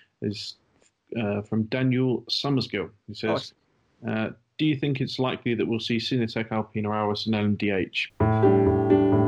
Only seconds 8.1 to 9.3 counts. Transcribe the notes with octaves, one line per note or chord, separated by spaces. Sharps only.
A2
G3 D4 G4
A2
G3 D4 G4
A2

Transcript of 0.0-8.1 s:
is uh, from Daniel Summersgill. He says, uh, "Do you think it's likely that we'll see Signatech, Alpine, Aurus and LMDH?